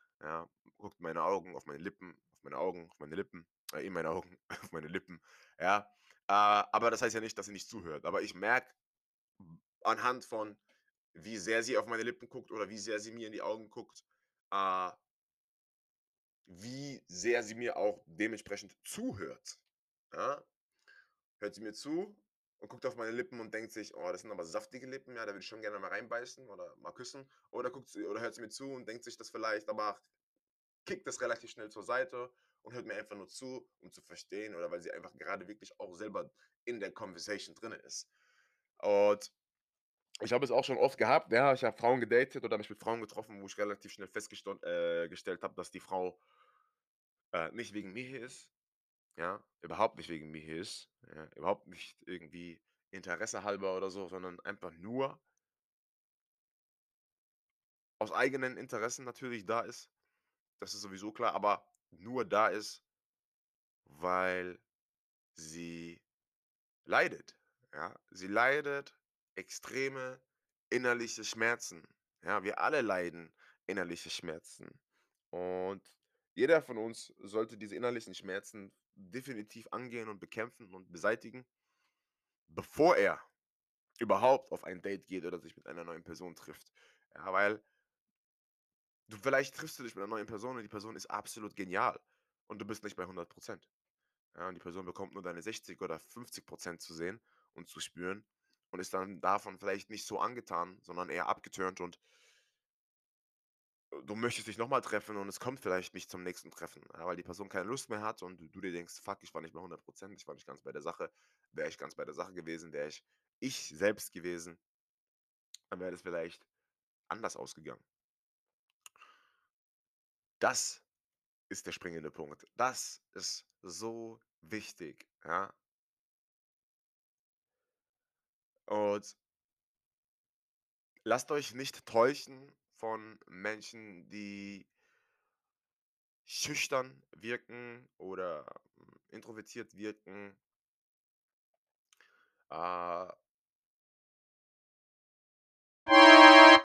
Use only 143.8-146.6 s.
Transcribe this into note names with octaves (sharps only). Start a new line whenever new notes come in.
D#4 E4 C#5 G5 C6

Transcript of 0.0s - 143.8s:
ja, guckt in meine Augen, auf meine Lippen, auf meine Augen, auf meine Lippen, äh, in meine Augen, auf meine Lippen, ja. Äh, aber das heißt ja nicht, dass sie nicht zuhört. Aber ich merke anhand von, wie sehr sie auf meine Lippen guckt oder wie sehr sie mir in die Augen guckt, äh, wie sehr sie mir auch dementsprechend zuhört. Ja? Hört sie mir zu und guckt auf meine Lippen und denkt sich, oh, das sind aber saftige Lippen, ja, da würde ich schon gerne mal reinbeißen oder mal küssen. Oder guckt oder hört sie mir zu und denkt sich das vielleicht, aber kickt das relativ schnell zur Seite und hört mir einfach nur zu, um zu verstehen oder weil sie einfach gerade wirklich auch selber in der Conversation drin ist. Und ich habe es auch schon oft gehabt, ja, ich habe Frauen gedatet oder mich mit Frauen getroffen, wo ich relativ schnell festgestellt äh, habe, dass die Frau äh, nicht wegen mir hier ist, ja, überhaupt nicht wegen ist, ja, überhaupt nicht irgendwie Interesse halber oder so, sondern einfach nur aus eigenen Interessen natürlich da ist. Das ist sowieso klar, aber nur da ist, weil sie leidet, ja? Sie leidet extreme innerliche Schmerzen. Ja, wir alle leiden innerliche Schmerzen. Und jeder von uns sollte diese innerlichen Schmerzen definitiv angehen und bekämpfen und beseitigen, bevor er überhaupt auf ein Date geht oder sich mit einer neuen Person trifft. Ja, weil du vielleicht triffst du dich mit einer neuen Person und die Person ist absolut genial und du bist nicht bei 100 Ja, und die Person bekommt nur deine 60 oder 50% zu sehen und zu spüren und ist dann davon vielleicht nicht so angetan, sondern eher abgeturnt und du möchtest dich nochmal treffen und es kommt vielleicht nicht zum nächsten Treffen, weil die Person keine Lust mehr hat und du du dir denkst: „Fuck, ich war nicht bei 100% ich war nicht ganz bei der Sache.“ Wäre ich ganz bei der Sache gewesen, wäre ich ich selbst gewesen, dann wäre das vielleicht anders ausgegangen. Das ist der springende Punkt. Das ist so wichtig, ja? Und lasst euch nicht täuschen von Menschen, die schüchtern wirken oder, hm, introvertiert wirken. Äh,